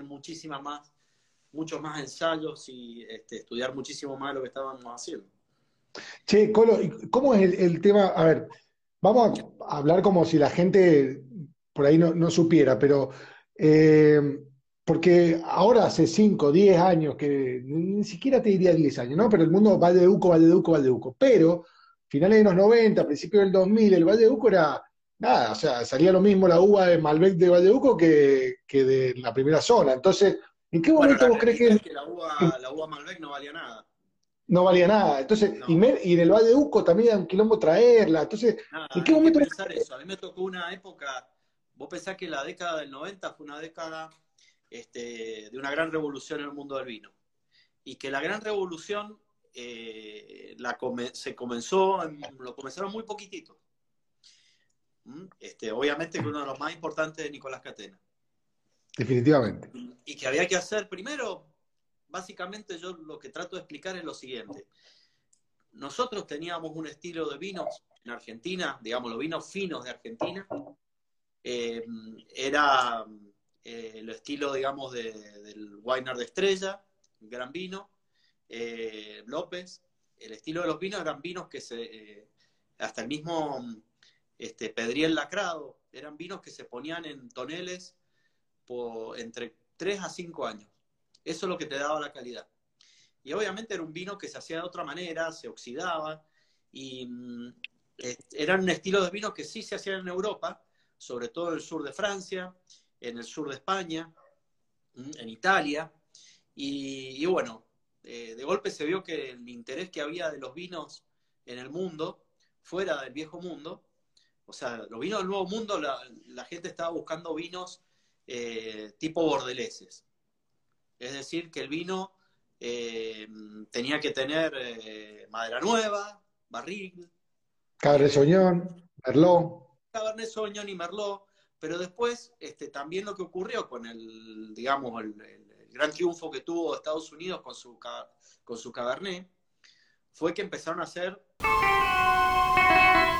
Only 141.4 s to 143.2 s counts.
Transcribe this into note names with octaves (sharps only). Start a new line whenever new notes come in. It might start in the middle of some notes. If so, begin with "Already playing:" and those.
A4 C6 D6
G4
F#4
F#4
E4
F#4
E4